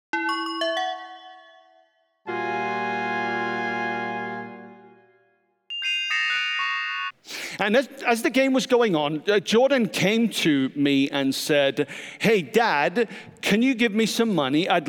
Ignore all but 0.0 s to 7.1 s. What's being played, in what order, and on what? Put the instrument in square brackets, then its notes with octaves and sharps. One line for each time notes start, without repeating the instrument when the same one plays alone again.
[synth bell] E4
C#6
C#6
E5
F#5
[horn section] A#2 G3 F4 F#4 G#5
[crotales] F7
G6 C7 D#7 F7
D#6 A6 A#6 C7 C#7 E7
F#6 D7
C#6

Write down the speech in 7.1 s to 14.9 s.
And as, as, the game was going on, uh, Jordan came to me and said, Hey, Dad, can you give me some money? I'd